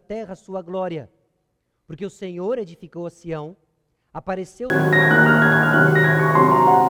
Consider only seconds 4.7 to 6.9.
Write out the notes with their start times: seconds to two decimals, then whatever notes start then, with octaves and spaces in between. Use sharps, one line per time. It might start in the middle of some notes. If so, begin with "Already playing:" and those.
Already playing: D#3 F#3 C4 F#6 G#6
4.93 A#6
5.02 G#6
5.10 D#3 A#3 F#6
5.26 F6
5.42 G#6
5.52 G#6
5.63 F6
5.73 C3 D#3 F#3 C4 F#6
5.95 A#6
6.04 G#6
6.19 C#6
6.35 C3 F#3 C4 C6
6.51 A#5
6.67 F#5